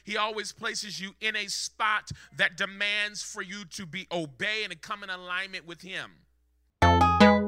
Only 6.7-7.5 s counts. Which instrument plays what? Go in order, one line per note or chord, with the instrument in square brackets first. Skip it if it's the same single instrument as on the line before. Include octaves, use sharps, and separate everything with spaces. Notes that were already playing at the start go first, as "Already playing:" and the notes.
[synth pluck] F2 [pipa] A4
[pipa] G#4
[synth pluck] G#3 [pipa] B4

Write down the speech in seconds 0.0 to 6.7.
He always places you in a spot that demands for you to be obey and to come in alignment with Him.